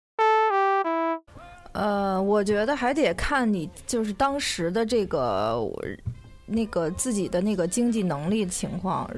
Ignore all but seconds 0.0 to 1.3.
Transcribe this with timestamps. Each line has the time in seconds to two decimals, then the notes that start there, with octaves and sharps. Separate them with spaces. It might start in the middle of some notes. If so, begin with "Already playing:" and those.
0.19 A4
0.51 G4
0.84 E4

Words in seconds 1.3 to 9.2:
呃，我觉得还得看你就是当时的这个那个自己的那个经济能力情况。